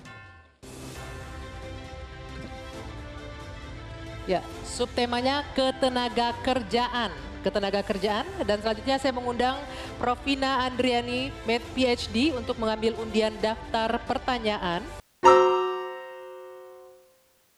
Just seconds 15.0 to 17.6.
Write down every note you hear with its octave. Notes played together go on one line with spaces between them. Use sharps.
F#4 C5 A#5 D6 E6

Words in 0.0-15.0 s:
Ya, subtemanya ketenaga kerjaan. Ketenaga kerjaan dan selanjutnya saya mengundang Prof. Vina Andriani, Med PhD untuk mengambil undian daftar pertanyaan